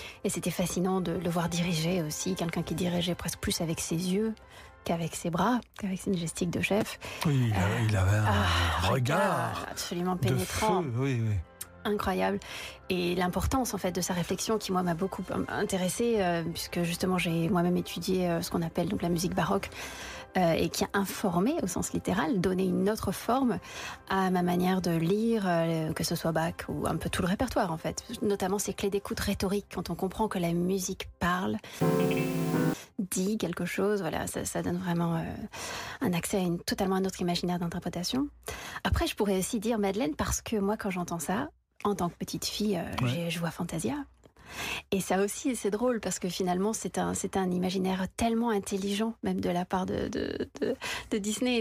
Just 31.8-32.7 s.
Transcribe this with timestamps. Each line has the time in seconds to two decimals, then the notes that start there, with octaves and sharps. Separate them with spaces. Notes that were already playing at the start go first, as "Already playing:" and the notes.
31.81 D3 E3 F#3 A3 C4
31.99 F3
32.10 D#3
32.16 E3
32.54 C3 D#3 G3 B3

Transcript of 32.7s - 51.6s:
dit quelque chose, voilà, ça, ça donne vraiment un accès à une totalement un autre imaginaire d'interprétation. Après, je pourrais aussi dire Madeleine parce que moi quand j'entends ça, en tant que petite fille, euh, je vois Fantasia. Et ça aussi, c'est drôle parce que finalement, c'est un, c'est un imaginaire tellement intelligent, même de la part de, de, de, Disney.